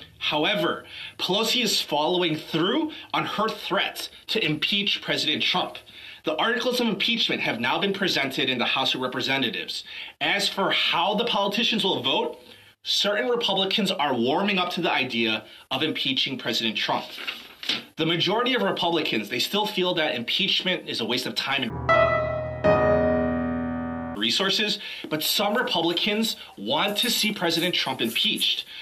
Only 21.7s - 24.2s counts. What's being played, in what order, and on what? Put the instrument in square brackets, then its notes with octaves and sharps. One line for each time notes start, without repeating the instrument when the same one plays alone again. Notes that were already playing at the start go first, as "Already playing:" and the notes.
Already playing: [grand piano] E1 D#2 C#3 E3
[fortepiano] E5
D#5
[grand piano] E2 C#3 G#3 [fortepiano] D#5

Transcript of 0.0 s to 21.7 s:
However, Pelosi is following through on her threat to impeach President Trump. The articles of impeachment have now been presented in the House of Representatives. As for how the politicians will vote, certain Republicans are warming up to the idea of impeaching President Trump. The majority of Republicans, they still feel that impeachment is a waste of time and